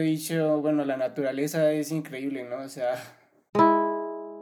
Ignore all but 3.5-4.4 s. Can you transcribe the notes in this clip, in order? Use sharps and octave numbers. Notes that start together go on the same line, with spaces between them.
G#3 E4